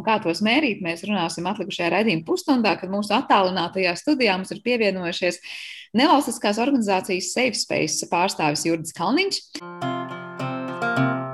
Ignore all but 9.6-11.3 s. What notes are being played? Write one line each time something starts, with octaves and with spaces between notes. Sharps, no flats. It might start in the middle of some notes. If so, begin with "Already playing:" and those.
Already playing: F3
C3 F4
F3
C3 C4
F3
A#3
C3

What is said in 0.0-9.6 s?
un kā tos mērīt, mēs runāsim atlikušajā redzījuma pusstundā, kad mūsu attālinātajā studijā mums ir pievienojušies Nevalstiskās organizācijas SafeSpace pārstāvis Jurgis Kalniņš,